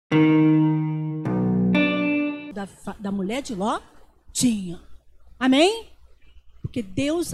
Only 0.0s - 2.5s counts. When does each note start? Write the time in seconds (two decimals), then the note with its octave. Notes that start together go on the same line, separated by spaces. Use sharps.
0.12 D#3
1.25 B1
1.75 D4